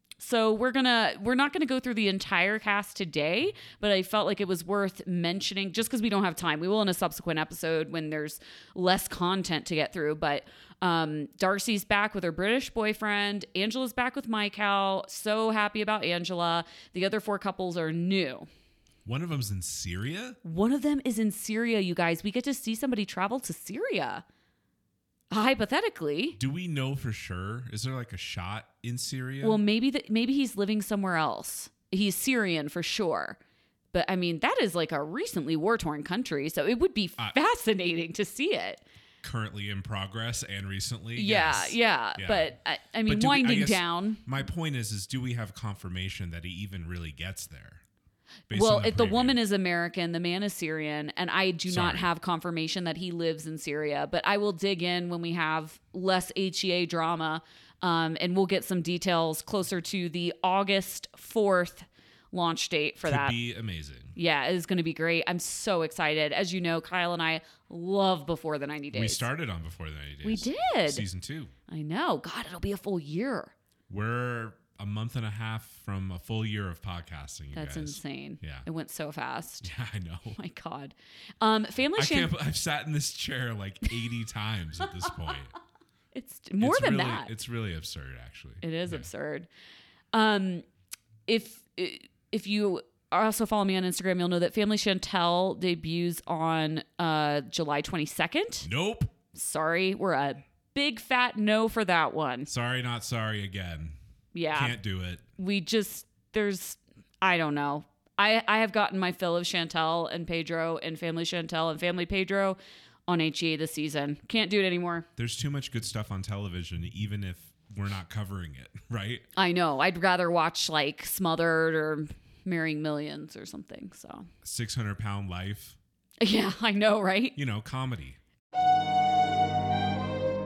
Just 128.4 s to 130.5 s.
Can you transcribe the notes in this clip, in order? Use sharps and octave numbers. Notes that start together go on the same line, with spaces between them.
G1 G2 D#3 F#5
G5
C5